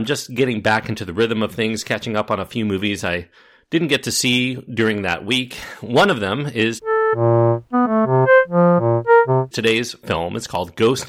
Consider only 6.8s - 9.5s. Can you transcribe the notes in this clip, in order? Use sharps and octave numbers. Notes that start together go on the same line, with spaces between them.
A4
A#2
B3
A3
C3
C5
F3
A#2
A#4
C3